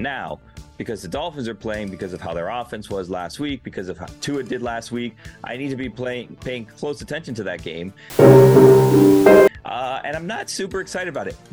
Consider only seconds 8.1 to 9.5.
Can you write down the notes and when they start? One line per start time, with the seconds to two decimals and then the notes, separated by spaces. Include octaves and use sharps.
8.19 C2 C3 G3 A#4 C#5
8.55 C2 C3 G3
8.90 G2 G3
9.26 G3 C5 D#5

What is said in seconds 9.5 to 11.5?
uh, and I'm not super excited about it.